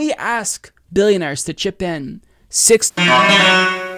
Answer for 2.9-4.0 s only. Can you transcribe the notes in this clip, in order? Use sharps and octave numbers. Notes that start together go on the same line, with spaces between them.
F3
B2
G3
G3
F#3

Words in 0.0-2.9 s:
we ask billionaires to chip in six